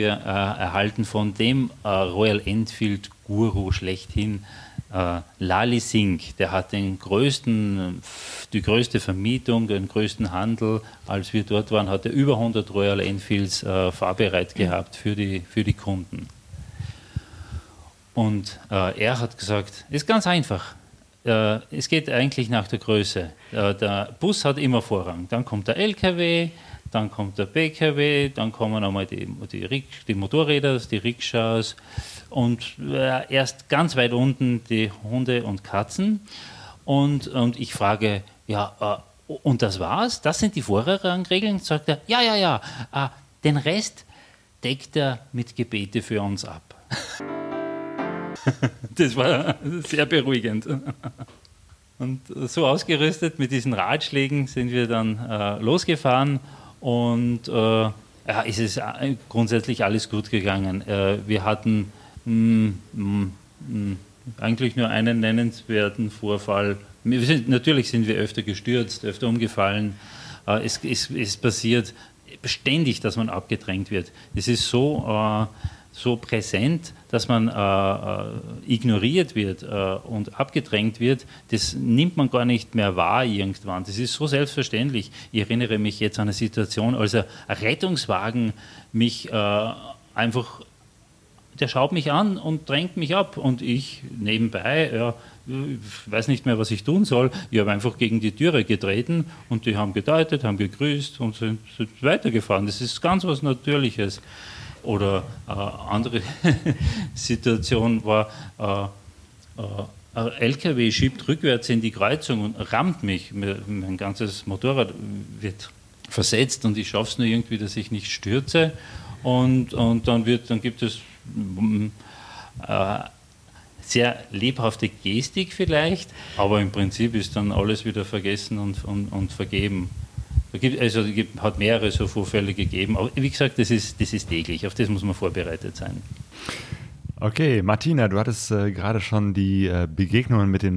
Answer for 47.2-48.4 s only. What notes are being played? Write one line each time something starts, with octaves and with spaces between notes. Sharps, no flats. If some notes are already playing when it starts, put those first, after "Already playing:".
Already playing: G2 D3 G3 B3
E4
E4 G4
G2 D3 F3 A3 C4 E4 G4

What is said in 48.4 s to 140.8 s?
das war sehr beruhigend. Und so ausgerüstet mit diesen Ratschlägen sind wir dann äh, losgefahren und äh, ja, es ist äh, grundsätzlich alles gut gegangen. Äh, wir hatten mh, mh, mh, eigentlich nur einen nennenswerten Vorfall. Sind, natürlich sind wir öfter gestürzt, öfter umgefallen. Äh, es, es, es passiert ständig, dass man abgedrängt wird. Es ist so äh, so präsent, dass man äh, äh, ignoriert wird äh, und abgedrängt wird, das nimmt man gar nicht mehr wahr irgendwann. Das ist so selbstverständlich. Ich erinnere mich jetzt an eine Situation, als ein Rettungswagen mich äh, einfach, der schaut mich an und drängt mich ab und ich nebenbei, ja, ich weiß nicht mehr, was ich tun soll. Ich habe einfach gegen die Türe getreten und die haben gedeutet, haben gegrüßt und sind, sind weitergefahren. Das ist ganz was Natürliches. Oder äh, andere Situation war, äh, äh, ein LKW schiebt rückwärts in die Kreuzung und rammt mich. Mein ganzes Motorrad wird versetzt und ich schaffe es nur irgendwie, dass ich nicht stürze. Und, und dann, wird, dann gibt es äh, sehr lebhafte Gestik vielleicht, aber im Prinzip ist dann alles wieder vergessen und, und, und vergeben. Also es hat mehrere so Vorfälle gegeben. Aber wie gesagt, das ist, das ist täglich. Auf das muss man vorbereitet sein. Okay, Martina, du hattest äh, gerade schon die äh, Begegnungen mit den